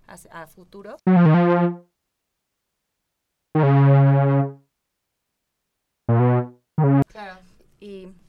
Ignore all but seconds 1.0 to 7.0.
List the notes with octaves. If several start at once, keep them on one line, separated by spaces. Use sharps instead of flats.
F#3
F3
D#3
F3
D#3
C#3
A#2
B2
D#3
C#3